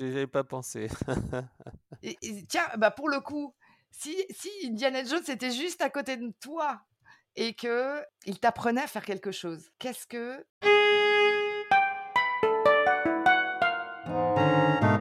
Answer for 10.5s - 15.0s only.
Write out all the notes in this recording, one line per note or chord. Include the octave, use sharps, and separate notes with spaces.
G#4
G5
B5
A4
D5
F#5
E4
F#5
F5
E2 G#2 D#4
D3 D#3 C#4 A#5
G#2 B2 A3 D#4 A#4 F5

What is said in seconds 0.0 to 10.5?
avais pas pensé. et, tiens, bah pour le coup, si, si Indiana Jones était juste à côté de toi et que il t'apprenait à faire quelque chose, qu'est-ce que